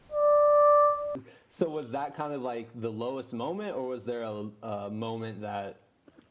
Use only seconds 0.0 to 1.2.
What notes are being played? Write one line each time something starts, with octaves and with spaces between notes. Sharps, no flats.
D5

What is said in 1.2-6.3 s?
so? Was that kind of like the lowest moment, or was there a, a moment that